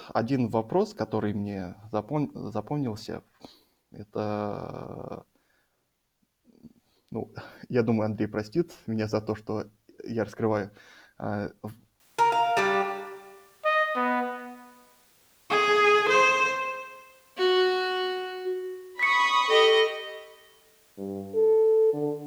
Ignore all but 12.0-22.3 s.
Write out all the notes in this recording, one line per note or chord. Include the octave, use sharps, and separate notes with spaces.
A#4
F5
G3 D4 G4
D#5
B3
G#4
C5
F#4
B5 C#6 D#6 B6 C#7
G4 A4 D#5
G2
A4
D3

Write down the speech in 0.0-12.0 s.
один вопрос, который мне запом... запомнился, это, ну, я думаю, Андрей простит меня за то, что я раскрываю э,